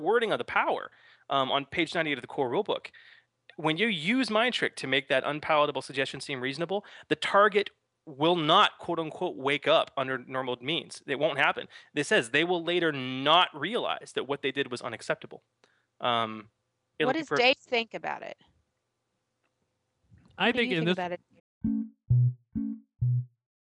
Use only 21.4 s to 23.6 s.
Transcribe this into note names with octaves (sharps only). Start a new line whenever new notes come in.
A3 C#4
B2
A3 C#4
B2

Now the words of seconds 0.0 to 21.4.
wording of the power, um, on page ninety eight of the core rulebook, when you use mind trick to make that unpalatable suggestion seem reasonable, the target will not quote unquote wake up under normal means. It won't happen. This says they will later not realize that what they did was unacceptable. Um, what does per- Dave think about it? I What think in think this about it?